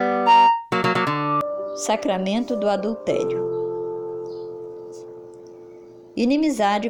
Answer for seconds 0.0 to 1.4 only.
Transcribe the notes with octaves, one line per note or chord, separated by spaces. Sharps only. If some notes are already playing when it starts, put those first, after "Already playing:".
Already playing: G3 B3
A#5
F#3 A#3
F#3 A#3
F#3 A#3
D3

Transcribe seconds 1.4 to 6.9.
sacramento do adultério. Inimizade